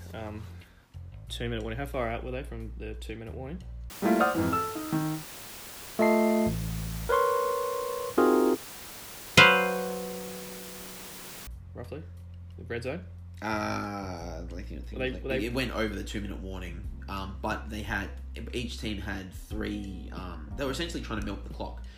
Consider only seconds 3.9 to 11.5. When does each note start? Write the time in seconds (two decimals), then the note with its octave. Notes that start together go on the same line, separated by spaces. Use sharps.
4.02 G3 A3 A#3 E4 F4
4.20 C5 D5 F#5 D#6 F6
4.35 F2 G#2 E3
4.52 A4 E6
4.75 D#4
4.92 D#3
5.99 A3 F4 D#5 A5 C7
6.46 A1
7.09 A#4 B4 C#5 C6 C#6
8.18 C4 D#4 F4 F#4 G#4 A#4
9.37 F#3 B4 C5 F5